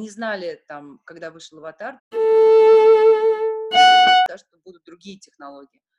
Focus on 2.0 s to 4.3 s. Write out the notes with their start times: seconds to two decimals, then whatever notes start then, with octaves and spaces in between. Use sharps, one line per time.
2.18 A4
3.73 F#5